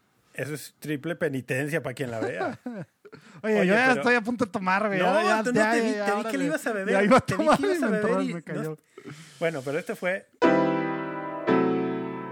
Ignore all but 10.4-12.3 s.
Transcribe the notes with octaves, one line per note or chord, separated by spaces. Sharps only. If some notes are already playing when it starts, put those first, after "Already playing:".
D#3 G3 C4 E4 B4
C3 F#3 A3 E4 A4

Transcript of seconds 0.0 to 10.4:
Eso es triple penitencia para quien la vea. Oye, Oye, yo ya pero- estoy a punto de tomar, güey. No, ya, no ya, te vi- te vi que le ibas a beber, Ya iba a te vi que tomar ibas a beber y me no- cayó. Bueno, pero esto fue,